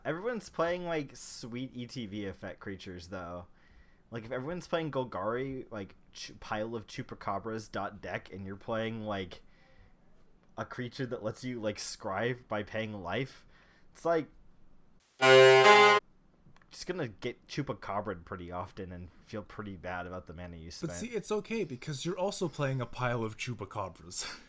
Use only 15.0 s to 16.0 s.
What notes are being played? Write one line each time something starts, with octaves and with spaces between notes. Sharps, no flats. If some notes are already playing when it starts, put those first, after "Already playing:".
C3
G#3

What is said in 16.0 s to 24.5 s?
just gonna get chupacabra pretty often and feel pretty bad about the mana you spent. But see, it's okay because you're also playing a pile of chupacabras.